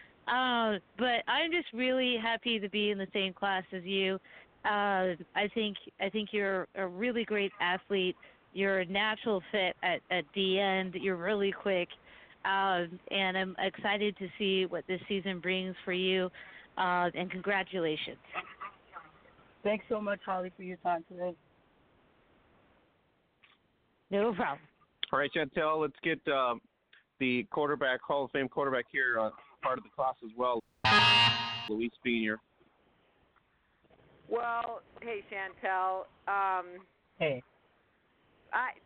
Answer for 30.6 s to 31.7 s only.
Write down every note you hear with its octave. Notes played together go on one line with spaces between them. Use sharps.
A2
G#3
A#2